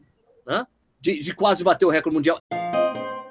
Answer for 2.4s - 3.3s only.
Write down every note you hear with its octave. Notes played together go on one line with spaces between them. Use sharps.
F3 F5
C4 D#5
C4 C5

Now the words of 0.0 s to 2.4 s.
Né? De, de, quase bater o recorde mundial.